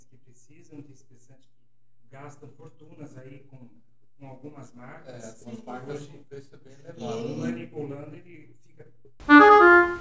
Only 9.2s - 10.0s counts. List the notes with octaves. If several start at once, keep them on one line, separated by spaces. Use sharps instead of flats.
D4
G#4
G#4
F4